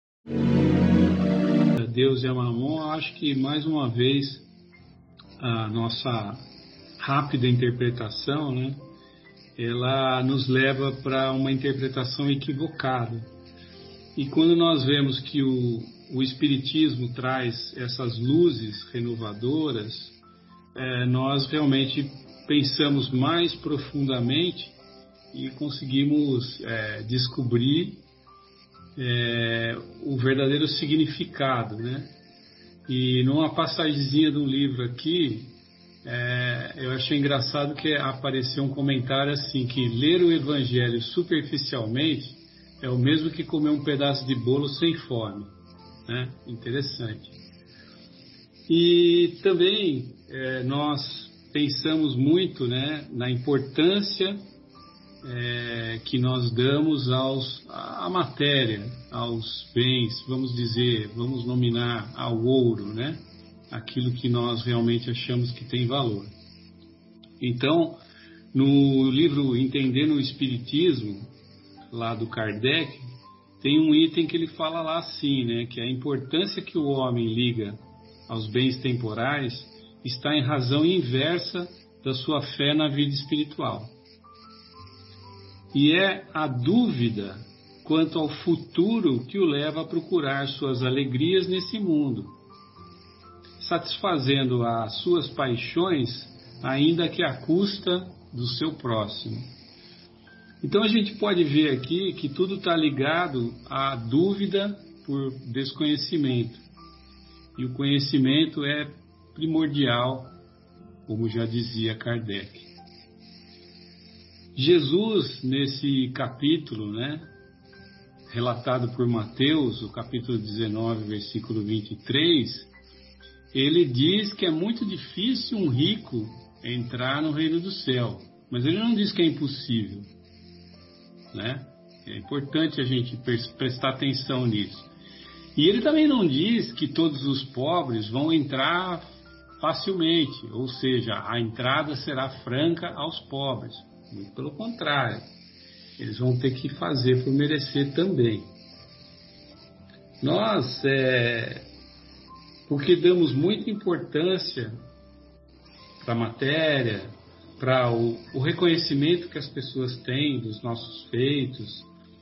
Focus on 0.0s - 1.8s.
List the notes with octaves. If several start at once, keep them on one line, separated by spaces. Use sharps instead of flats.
F2 C#3 F#3 A#3 D#4 A4 B4
B4 C#5
D#3 F#3 A#3 D4 D5 E5
D5 E5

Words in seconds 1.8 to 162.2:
a Deus e a Mamon, acho que mais uma vez a nossa rápida interpretação, né, ela nos leva para uma interpretação equivocada. E quando nós vemos que o, o Espiritismo traz essas luzes renovadoras, é, nós realmente pensamos mais profundamente e conseguimos é, descobrir é, o verdadeiro significado, né? E numa passagemzinha do livro aqui, é, eu achei engraçado que apareceu um comentário assim que ler o Evangelho superficialmente é o mesmo que comer um pedaço de bolo sem fome, né? Interessante. E também é, nós pensamos muito, né, na importância é, que nós damos aos, à matéria, aos bens, vamos dizer, vamos nominar ao ouro, né? Aquilo que nós realmente achamos que tem valor. Então, no livro Entendendo o Espiritismo, lá do Kardec, tem um item que ele fala lá assim, né? Que a importância que o homem liga aos bens temporais está em razão inversa da sua fé na vida espiritual e é a dúvida quanto ao futuro que o leva a procurar suas alegrias nesse mundo, satisfazendo as suas paixões, ainda que à custa do seu próximo. Então a gente pode ver aqui que tudo está ligado à dúvida por desconhecimento. E o conhecimento é primordial, como já dizia Kardec. Jesus, nesse capítulo, né, relatado por Mateus, o capítulo 19, versículo 23, ele diz que é muito difícil um rico entrar no reino do céu, mas ele não diz que é impossível, né? É importante a gente prestar atenção nisso. E ele também não diz que todos os pobres vão entrar facilmente, ou seja, a entrada será franca aos pobres. Muito pelo contrário, eles vão ter que fazer por merecer também. Nós, é, porque damos muita importância para a matéria, para o, o, reconhecimento que as pessoas têm dos nossos feitos